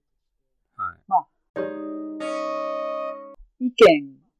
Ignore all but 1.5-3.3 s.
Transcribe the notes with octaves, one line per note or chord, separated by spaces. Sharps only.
G#3 D#4 G4 C#5 D5
C#4 D#5